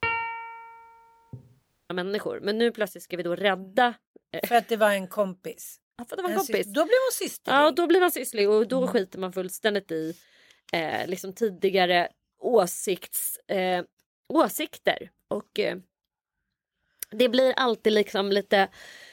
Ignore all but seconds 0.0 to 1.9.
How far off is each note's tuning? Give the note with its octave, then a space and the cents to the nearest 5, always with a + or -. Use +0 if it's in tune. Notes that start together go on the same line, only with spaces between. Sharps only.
A#4 -30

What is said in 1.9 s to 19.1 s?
av människor. Men nu plötsligt ska vi då rädda, För att det var en kompis. ja, för att det var en En kompis. Då blev hon syster. Ja, då blir man sysslig och då skiter man fullständigt i eh, liksom tidigare åsikts, eh, åsikter. Och eh, det blir alltid liksom lite